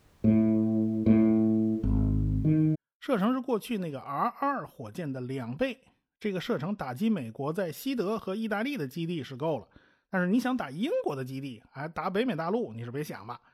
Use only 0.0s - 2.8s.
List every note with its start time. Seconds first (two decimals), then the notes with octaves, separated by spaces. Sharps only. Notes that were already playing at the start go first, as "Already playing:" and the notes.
0.24 A2
1.06 A2
1.83 G#1
2.45 D#3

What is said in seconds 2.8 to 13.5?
射程是过去那个 R 二火箭的两倍。这个射程打击美国在西德和意大利的基地是够了，但是你想打英国的基地，还打北美大陆，你是别想吧。